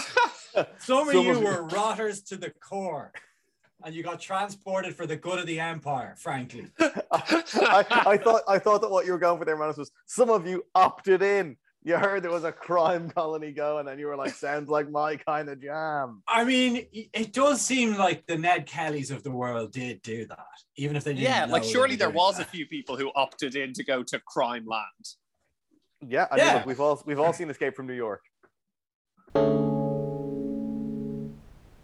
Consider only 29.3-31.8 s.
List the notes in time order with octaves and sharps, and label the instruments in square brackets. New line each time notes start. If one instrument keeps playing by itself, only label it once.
[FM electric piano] D3 A3 C#4 G#4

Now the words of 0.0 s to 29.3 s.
Some of Some you of were rotters to the core, and you got transported for the good of the empire. Frankly, I, I thought I thought that what you were going for there, Manus, was some of you opted in. You heard there was a crime colony going, and you were like, "Sounds like my kind of jam." I mean, it does seem like the Ned Kellys of the world did do that, even if they didn't. yeah, like know they surely there doing was a few people who opted in to go to crime land. Yeah, I mean, Yeah. look, we've all we've all seen Escape from New York.